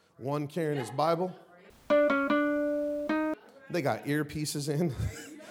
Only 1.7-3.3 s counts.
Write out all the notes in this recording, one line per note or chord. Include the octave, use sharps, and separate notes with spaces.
D4
C#4
D4
D#4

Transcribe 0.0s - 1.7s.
one carrying his Bible.